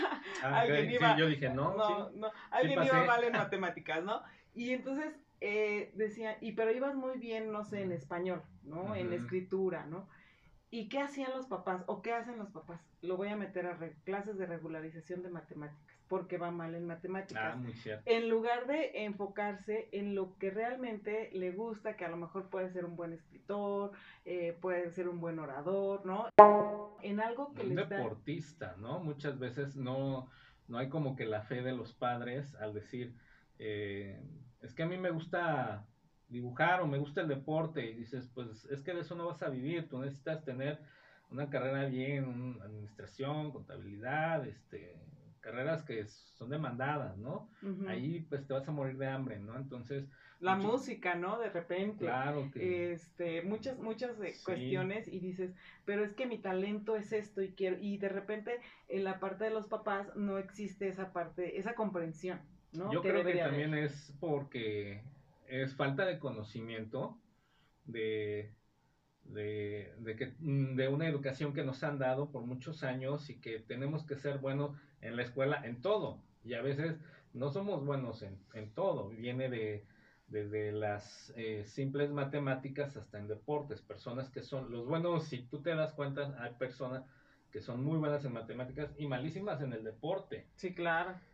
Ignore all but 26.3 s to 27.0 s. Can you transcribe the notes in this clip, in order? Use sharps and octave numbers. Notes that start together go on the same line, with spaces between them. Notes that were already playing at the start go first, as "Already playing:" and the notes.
G#3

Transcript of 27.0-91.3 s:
En algo que un les da... deportista, ¿no? Muchas veces no, no hay como que la fe de los padres al decir, eh, es que a mí me gusta dibujar o me gusta el deporte y dices, pues es que de eso no vas a vivir, tú necesitas tener una carrera bien, un- administración, contabilidad, este, carreras que son demandadas, ¿no? Ahí pues te vas a morir de hambre, ¿no? Entonces, La mucho- música, ¿no? De repente. claro que... este, muchas, muchas eh, Sí. cuestiones y dices, pero es que mi talento es esto y quiero, y de repente en la parte de los papás no existe esa parte, esa comprensión, ¿no? Yo creo que también haber. es porque es falta de conocimiento de, de, de que, de una educación que nos han dado por muchos años y que tenemos que ser buenos en la escuela, en todo. Y a veces no somos buenos en, en todo. Viene de desde las eh, simples matemáticas hasta en deportes. Personas que son los buenos, si tú te das cuenta, hay personas que son muy buenas en matemáticas y malísimas en el deporte Sí, claro.